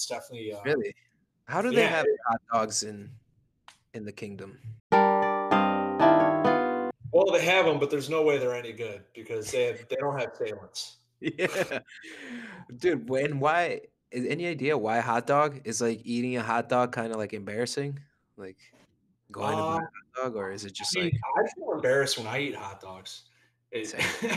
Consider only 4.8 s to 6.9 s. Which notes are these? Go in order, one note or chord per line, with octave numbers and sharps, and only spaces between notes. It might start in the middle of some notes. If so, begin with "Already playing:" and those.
G3 D4 A#4
D5
G2 C4 D#5 F5
D#3 D4 E4 F4
C#5
B3 F4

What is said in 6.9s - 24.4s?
Well they have them but there's no way they're any good because they have, they don't have Sahlen's yeah. Dude when why Is any idea why hot dog is like eating a hot dog kind of like embarrassing? Like going uh, to buy a hot dog, or is it just I mean, like I feel embarrassed when I eat hot dogs.